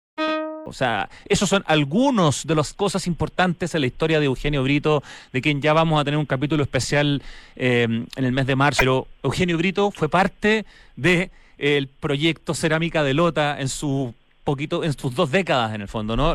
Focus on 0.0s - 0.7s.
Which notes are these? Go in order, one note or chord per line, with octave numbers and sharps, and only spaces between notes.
D#4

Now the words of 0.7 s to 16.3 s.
O sea, esos son algunos de las cosas importantes en la historia de Eugenio Brito, de quien ya vamos a tener un capítulo especial eh, en el mes de marzo. Pero Eugenio Brito fue parte de el proyecto Cerámica de Lota en su poquito en sus dos décadas en el fondo, ¿no?